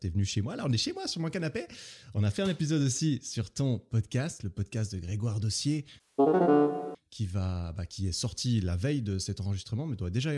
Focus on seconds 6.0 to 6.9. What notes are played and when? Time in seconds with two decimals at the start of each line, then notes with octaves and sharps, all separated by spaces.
6.19 C#3
6.26 D#3
6.33 F#3
6.40 F3
6.47 D3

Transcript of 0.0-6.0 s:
T'es venu chez moi. Là, on est chez moi, sur mon canapé. On a fait un épisode aussi sur ton podcast, le podcast de Grégoire Dossier,